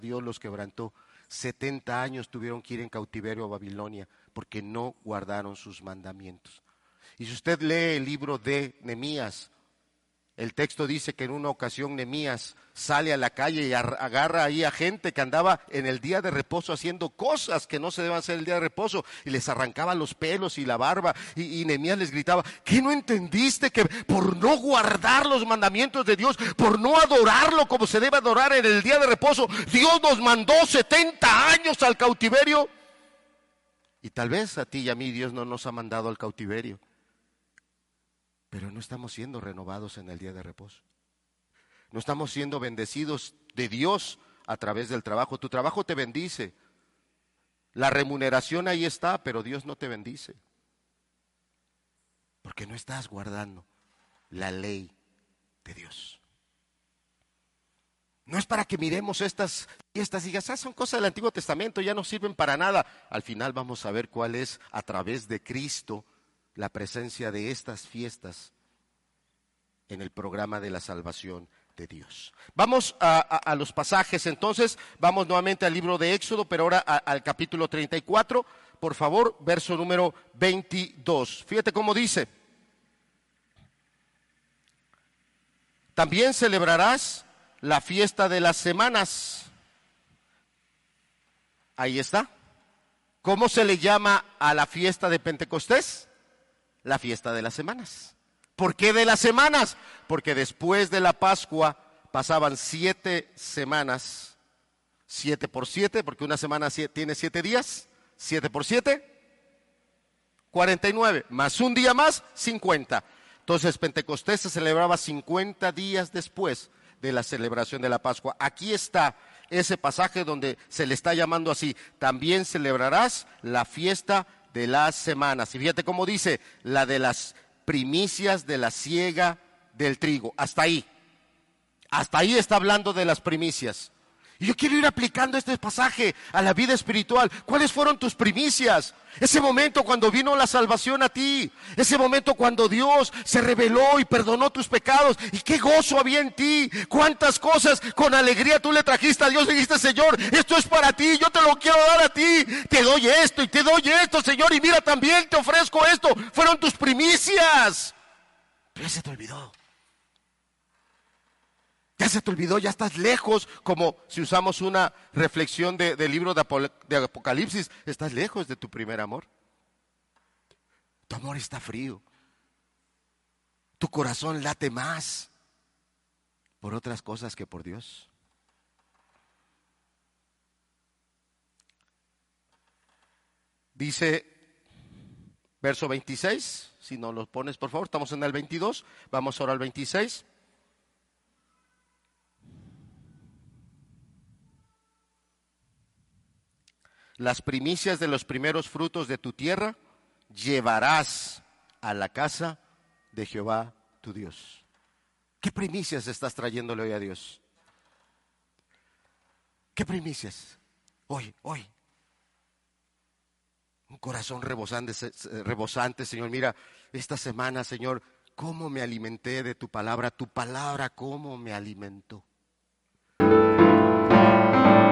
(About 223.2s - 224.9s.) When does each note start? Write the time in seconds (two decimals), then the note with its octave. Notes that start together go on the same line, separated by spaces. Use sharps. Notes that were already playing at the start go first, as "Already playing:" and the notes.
Already playing: G2 E3 A3
223.31 A4
223.58 G2 E3 A3 F4
224.10 A2 G3 F4
224.53 C4
224.64 A2 G3 D4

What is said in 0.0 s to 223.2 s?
Dios los quebrantó. Setenta años tuvieron que ir en cautiverio a Babilonia porque no guardaron sus mandamientos. Y si usted lee el libro de Nemías, el texto dice que en una ocasión Nemías sale a la calle y agarra ahí a gente que andaba en el día de reposo haciendo cosas que no se deben hacer el día de reposo y les arrancaba los pelos y la barba y, y Nemías les gritaba, ¿qué no entendiste que por no guardar los mandamientos de Dios, por no adorarlo como se debe adorar en el día de reposo, Dios nos mandó 70 años al cautiverio? Y tal vez a ti y a mí Dios no nos ha mandado al cautiverio, pero no estamos siendo renovados en el día de reposo. No estamos siendo bendecidos de Dios a través del trabajo. Tu trabajo te bendice. La remuneración ahí está, pero Dios no te bendice. Porque no estás guardando la ley de Dios. No es para que miremos estas fiestas y digas, ah, son cosas del Antiguo Testamento, ya no sirven para nada. Al final vamos a ver cuál es, a través de Cristo, la presencia de estas fiestas en el programa de la salvación de Dios. Vamos a, los pasajes entonces, vamos nuevamente al libro de Éxodo, pero ahora al capítulo 34, por favor, verso número 22. Fíjate cómo dice. También celebrarás la fiesta de las semanas. Ahí está. ¿Cómo se le llama a la fiesta de Pentecostés? La fiesta de las semanas. ¿Por qué de las semanas? Porque después de la Pascua pasaban siete semanas, siete por siete, porque una semana tiene siete días, siete por siete, cuarenta y nueve, más un día más, cincuenta. Entonces Pentecostés se celebraba cincuenta días después de la celebración de la Pascua. Aquí está ese pasaje donde se le está llamando así, también celebrarás la fiesta de las semanas. Y fíjate cómo dice, la de las primicias de la siega del trigo. Hasta ahí. Hasta ahí está hablando de las primicias. Y yo quiero ir aplicando este pasaje a la vida espiritual. ¿Cuáles fueron tus primicias? Ese momento cuando vino la salvación a ti. Ese momento cuando Dios se reveló y perdonó tus pecados. Y qué gozo había en ti. Cuántas cosas con alegría tú le trajiste a Dios. Dijiste, Señor, esto es para ti. Yo te lo quiero dar a ti. Te doy esto y te doy esto, Señor. Y mira, también te ofrezco esto. Fueron tus primicias. Pero se te olvidó. Ya se te olvidó, ya estás lejos, como si usamos una reflexión del libro de, de Apocalipsis, estás lejos de tu primer amor. Tu amor está frío. Tu corazón late más por otras cosas que por Dios. Dice verso 26, si no lo pones por favor, estamos en el 22, vamos ahora al 26. Las primicias de los primeros frutos de tu tierra llevarás a la casa de Jehová tu Dios. ¿Qué primicias estás trayéndole hoy a Dios? ¿Qué primicias? Hoy, hoy. Un corazón rebosante, rebosante, Señor. Mira, esta semana, Señor, cómo me alimenté de tu palabra, tu palabra cómo me alimentó.